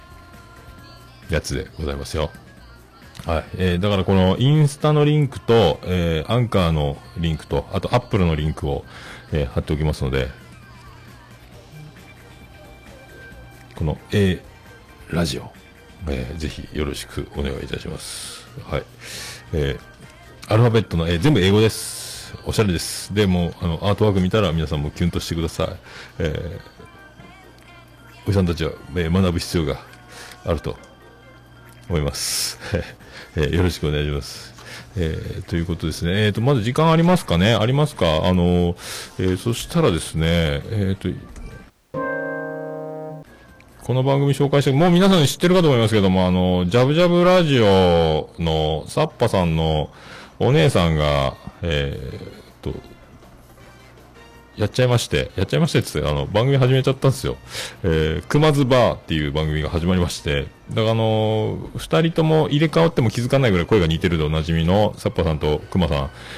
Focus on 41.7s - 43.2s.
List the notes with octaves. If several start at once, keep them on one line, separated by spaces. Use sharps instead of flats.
D#3 C#4 C5